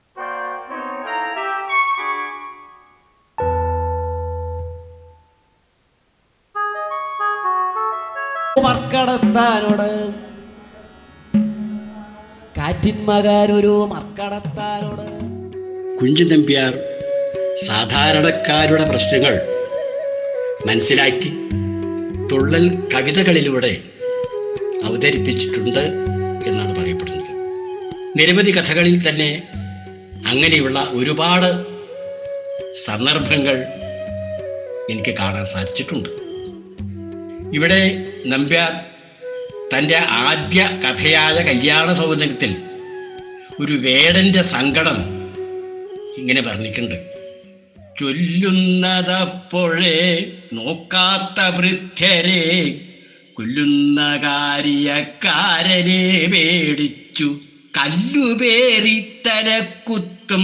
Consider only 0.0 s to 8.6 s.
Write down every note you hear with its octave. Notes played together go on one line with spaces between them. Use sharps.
A#3 F#4 A#4 C5 D5 G5
B3 C4 D#4 C#5
E4 A4 F5 G5 A#5
G4 E5
C#6
D4 F#4 G#4 B5 C#6 D6
E2 B4 A5
G#4
D#5
C#6
G#4
F#4
A4
E5
C#5
E5